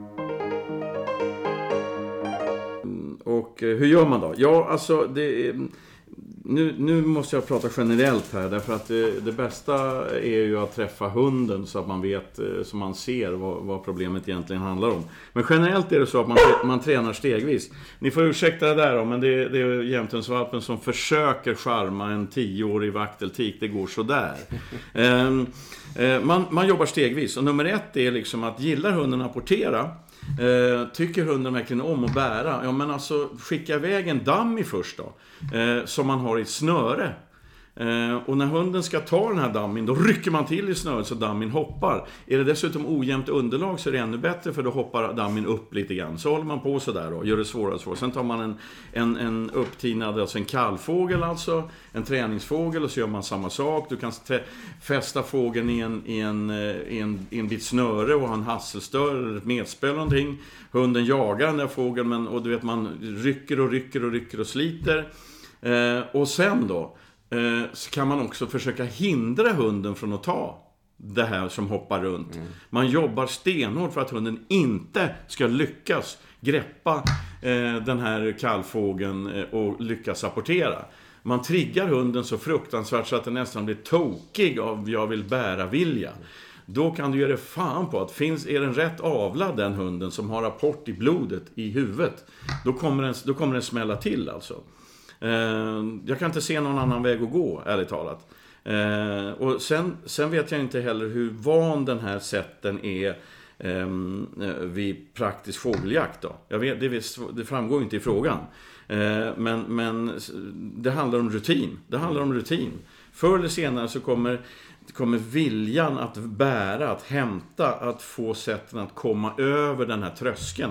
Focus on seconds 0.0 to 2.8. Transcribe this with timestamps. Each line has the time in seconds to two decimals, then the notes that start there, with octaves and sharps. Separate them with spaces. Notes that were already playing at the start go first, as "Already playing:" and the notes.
Already playing: G#2
0.18 D#3 C5
0.29 A#4
0.40 G#2 G#4
0.51 A#4
0.69 D#3
0.81 D#5
0.94 G#2 C#5
1.07 C5
1.20 G#2 A#4
1.45 D#3 G#4 C5
1.70 G#2 A#4 C#5
1.96 G#2
2.21 G#2 G5
2.32 F5
2.40 D#5
2.47 G#2 A#4 C#5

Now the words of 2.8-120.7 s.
och eh, hur gör man då? Ja, alltså det nu, nu måste jag prata generellt här därför att det, det, bästa är ju att träffa hunden så att man vet, eh, så man ser vad, vad problemet egentligen handlar om. Men generellt är det så att man, man tränar stegvis. Ni får ursäkta det där då, men det, det är jämthundsvalpen som försöker charma en tioårig vakteltik. Det går sådär. um, ehm, eh, man, man jobbar stegvis och nummer ett är liksom att gillar hunden att apportera Eh, tycker hunden verkligen om att bära? Ja men alltså skicka iväg en dummy först då. Eh, som man har i ett snöre. Eh, och när hunden ska ta den här dammin, då rycker man till i snöret så dammin hoppar. Är det dessutom ojämnt underlag så är det ännu bättre för då hoppar dammin upp lite grann. Så håller man på sådär och gör det svårare och svårare. Sen tar man en, en, en upptinad, alltså en kallfågel alltså, en träningsfågel och så gör man samma sak. Du kan fästa fågeln i en, i en, eh, i en, i en bit snöre och ha en hasselstör eller ett metspel eller någonting. Hunden jagar den där fågeln men, och du vet man rycker och rycker och rycker och sliter. Eh, och sen då så kan man också försöka hindra hunden från att ta det här som hoppar runt. Mm. Man jobbar stenhårt för att hunden inte ska lyckas greppa eh, den här kallfågeln eh, och lyckas apportera. Man triggar hunden så fruktansvärt så att den nästan blir tokig av jag vill bära-vilja. Då kan du ge dig fan på att finns, är den rätt avlad den hunden som har rapport i blodet i huvudet. Då kommer den, då kommer den smälla till alltså. Eh, jag kan inte se någon annan väg att gå, ärligt talat. Eh, och sen, sen vet jag inte heller hur van den här sätten är ehm, eh, vid praktisk fågeljakt. Då. Jag vet, det, det framgår inte i frågan. men, men det handlar om rutin. Det handlar om rutin. Förr eller senare så kommer kommer viljan att bära, att hämta, att få sätten att komma över den här tröskeln